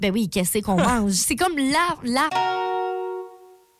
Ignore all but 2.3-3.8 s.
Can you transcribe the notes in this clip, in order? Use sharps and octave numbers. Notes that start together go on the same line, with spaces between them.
F#4 A#4